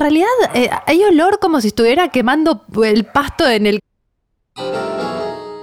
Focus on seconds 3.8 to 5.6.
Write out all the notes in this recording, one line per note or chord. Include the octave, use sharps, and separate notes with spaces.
F3 D4 G4 B5 D#6
G2 D#3 A3 F4 A#4 D5
F#2 B2 E3 F#4 G#4 F5
D#4 G#4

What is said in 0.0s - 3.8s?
realidad eh, hay olor como si estuviera quemando el pasto en el